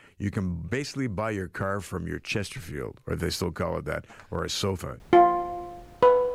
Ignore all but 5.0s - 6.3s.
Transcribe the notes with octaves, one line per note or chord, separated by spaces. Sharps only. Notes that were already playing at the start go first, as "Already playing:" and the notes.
F4
B4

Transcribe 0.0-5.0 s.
You can basically buy your car from your Chesterfield, or they still call it that, or a sofa.